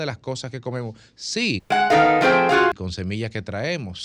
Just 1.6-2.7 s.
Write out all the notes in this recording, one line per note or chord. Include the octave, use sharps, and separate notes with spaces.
G#3 F#5
D#3 B3 D#4 A4 F5
F3 A3 C4 G#4 C5 G5
F4 F#4 G#4 F5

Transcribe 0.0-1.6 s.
las cosas que comemos, sí,